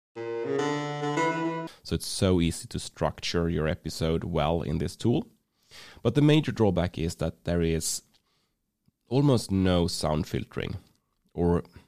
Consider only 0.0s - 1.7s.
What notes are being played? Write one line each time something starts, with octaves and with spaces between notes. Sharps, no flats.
A#2
C#3
D3
D3
E3
E3
E3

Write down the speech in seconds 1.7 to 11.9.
So it's so easy to structure your episode well in this tool. But the major drawback is that there is almost no sound filtering or